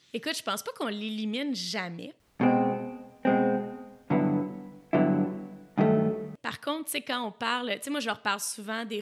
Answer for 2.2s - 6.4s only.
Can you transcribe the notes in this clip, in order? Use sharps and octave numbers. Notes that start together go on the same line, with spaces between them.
B2 G#3 C4
B2 G#3 C4
G2 D3 F#3 B3 E4
G2 D3 F#3 B3 E4
G2 D#3 F#3 A3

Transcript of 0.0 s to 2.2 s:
Écoute, je pense pas qu'on l'élimine jamais.